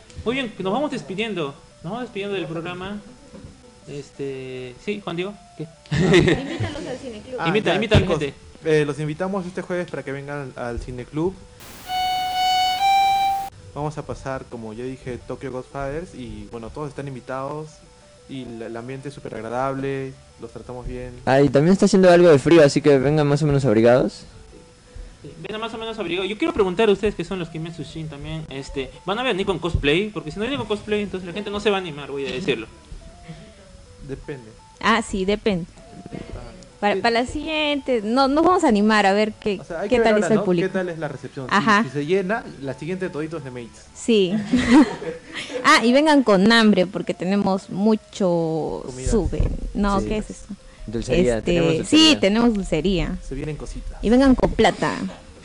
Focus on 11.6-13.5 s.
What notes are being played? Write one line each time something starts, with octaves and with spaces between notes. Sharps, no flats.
F#5
F#5
G5